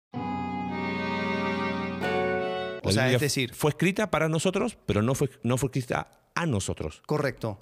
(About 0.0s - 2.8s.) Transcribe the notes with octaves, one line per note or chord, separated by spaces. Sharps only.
F#2 C3 B3 G#4
G#3 C#4 D#4 G4
A3 F#4 C#5
E5 F#5